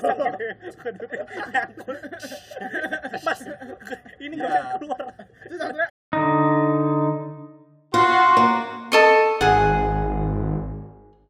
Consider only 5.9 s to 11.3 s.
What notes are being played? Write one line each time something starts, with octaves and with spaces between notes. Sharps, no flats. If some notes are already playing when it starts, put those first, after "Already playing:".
D3 D#4
F4 F#4 C6
A#3
A4 D#5 C#6
G#1 G#4 F#5